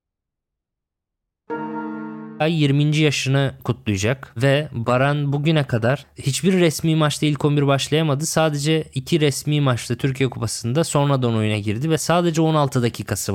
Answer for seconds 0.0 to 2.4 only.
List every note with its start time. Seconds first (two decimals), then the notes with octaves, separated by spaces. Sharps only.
1.50 D#3 A3 D#4 A#4